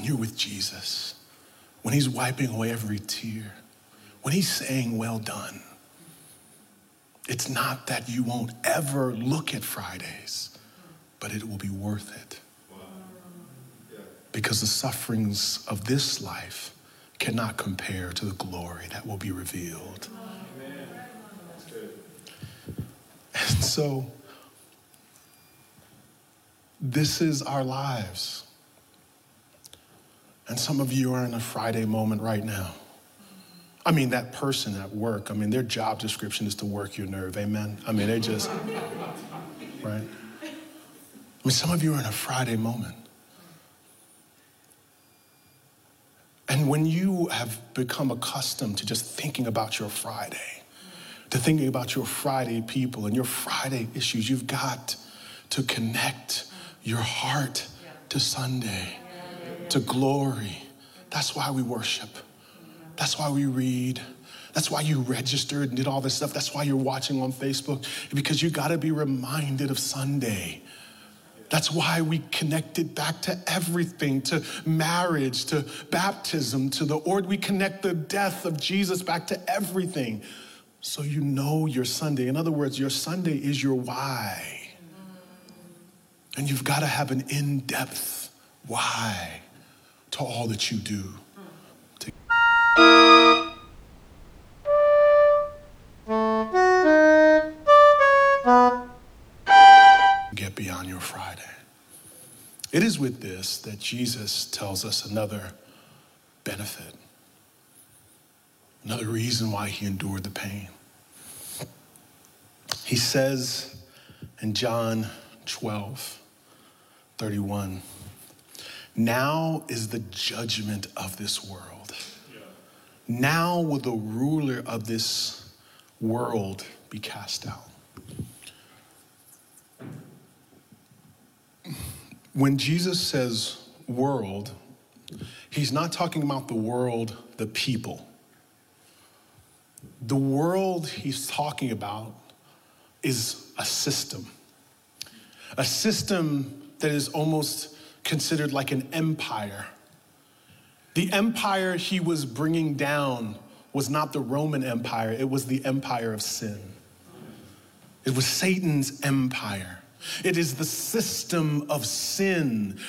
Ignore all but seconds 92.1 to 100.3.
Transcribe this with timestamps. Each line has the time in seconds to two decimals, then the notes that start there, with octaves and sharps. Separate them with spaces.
92.31 A#5 F6
92.77 A#3 E4 A#4 E5 D#6
94.68 D5
96.09 A3
96.53 F#4
96.84 D#4
97.67 D5
98.00 C#5
98.46 B3
99.48 G5 B5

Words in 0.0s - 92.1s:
you're with Jesus, when He's wiping away every tear, when He's saying, Well done, it's not that you won't ever look at Fridays, but it will be worth it. Because the sufferings of this life cannot compare to the glory that will be revealed. Amen. And so, this is our lives. And some of you are in a Friday moment right now. I mean, that person at work, I mean, their job description is to work your nerve, amen? I mean, they just, right? I mean, some of you are in a Friday moment. And when you have become accustomed to just thinking about your Friday, to thinking about your Friday people and your Friday issues, you've got to connect your heart to Sunday, to glory. That's why we worship. That's why we read. That's why you registered and did all this stuff. That's why you're watching on Facebook, because you got to be reminded of Sunday. That's why we connected back to everything, to marriage, to baptism, to the or we connect the death of Jesus back to everything. So you know your Sunday. In other words, your Sunday is your why. And you've got to have an in depth why to all that you do to